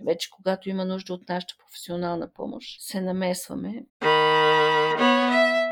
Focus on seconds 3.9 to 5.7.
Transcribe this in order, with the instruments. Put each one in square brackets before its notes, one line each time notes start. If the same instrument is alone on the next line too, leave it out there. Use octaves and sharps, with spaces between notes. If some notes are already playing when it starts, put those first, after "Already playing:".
[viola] D#3 B5
B3 C#5
E5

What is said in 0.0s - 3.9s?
Вече когато има нужда от нашата професионална помощ, се намесваме.